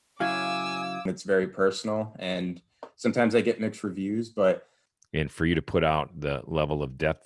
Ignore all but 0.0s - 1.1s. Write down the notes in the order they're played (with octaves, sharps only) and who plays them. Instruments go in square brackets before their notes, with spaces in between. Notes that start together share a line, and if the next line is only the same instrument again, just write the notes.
[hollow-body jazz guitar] C#3 F#3 E4 [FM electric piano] F5 G#6 [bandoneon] G#5 [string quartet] D6 E6